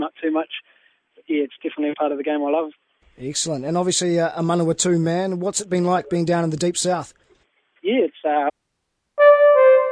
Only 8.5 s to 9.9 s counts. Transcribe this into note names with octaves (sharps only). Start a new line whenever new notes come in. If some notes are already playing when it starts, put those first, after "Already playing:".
D5
C5